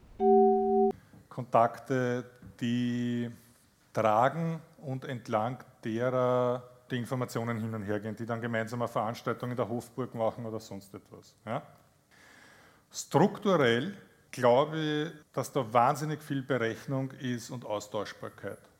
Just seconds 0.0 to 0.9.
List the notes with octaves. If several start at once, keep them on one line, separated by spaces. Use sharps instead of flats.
A3 G4 F#5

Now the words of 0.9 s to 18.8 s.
Kontakte, die tragen und entlang derer die Informationen hin und her gehen, die dann gemeinsam eine Veranstaltung in der Hofburg machen oder sonst etwas. Ja? Strukturell glaube dass da wahnsinnig viel Berechnung ist und Austauschbarkeit.